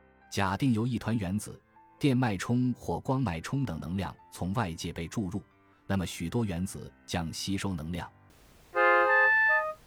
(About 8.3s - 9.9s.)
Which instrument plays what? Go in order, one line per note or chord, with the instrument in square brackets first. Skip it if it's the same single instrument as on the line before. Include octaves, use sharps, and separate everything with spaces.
[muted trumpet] F4 [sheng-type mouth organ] G#4 C5
[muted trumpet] A5
[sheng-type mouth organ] D#5